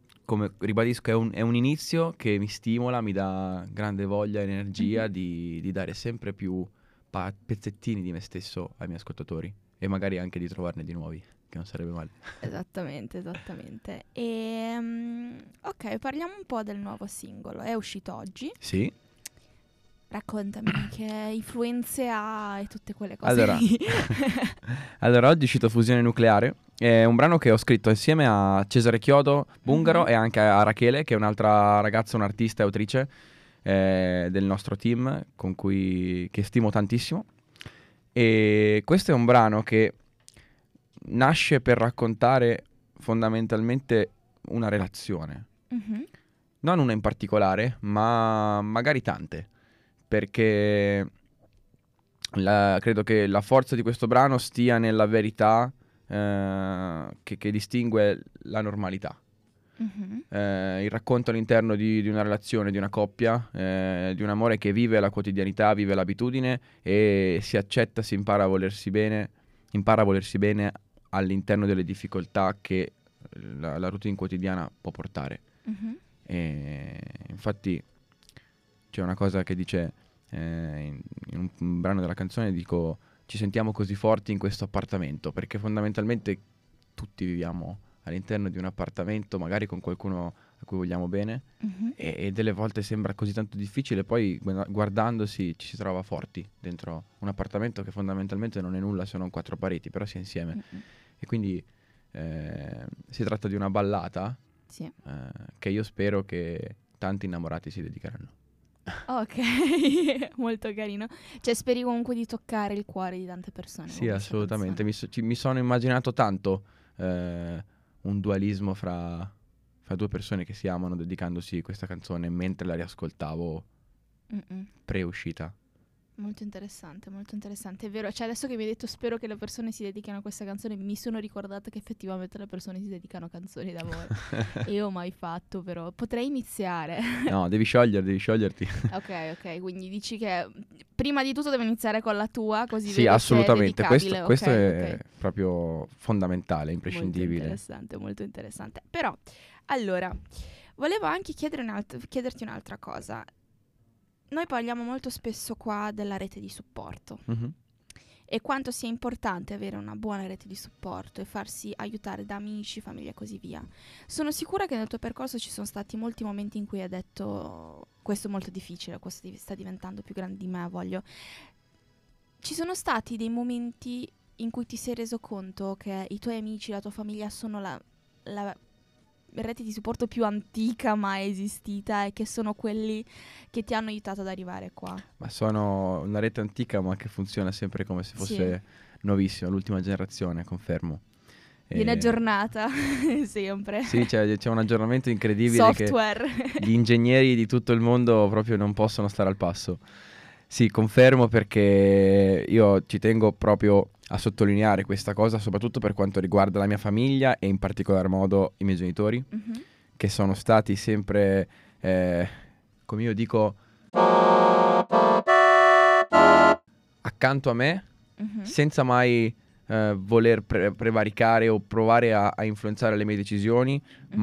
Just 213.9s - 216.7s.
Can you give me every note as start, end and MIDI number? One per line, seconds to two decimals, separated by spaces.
213.95 214.80 53
213.95 214.80 54
213.95 214.80 56
213.95 214.80 58
214.92 215.18 53
214.92 215.18 55
214.92 215.18 57
214.92 215.18 58
215.27 216.01 66
215.27 216.01 74
215.27 216.01 76
216.13 216.52 40
216.13 216.52 56
216.13 216.52 62
216.13 216.52 65
216.13 216.52 76
216.13 216.52 89